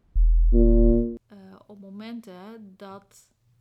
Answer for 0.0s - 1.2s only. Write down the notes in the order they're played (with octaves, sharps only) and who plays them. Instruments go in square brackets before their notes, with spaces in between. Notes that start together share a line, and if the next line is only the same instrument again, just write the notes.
[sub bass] E1
[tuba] A#2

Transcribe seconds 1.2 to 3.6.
eh, op momenten dat,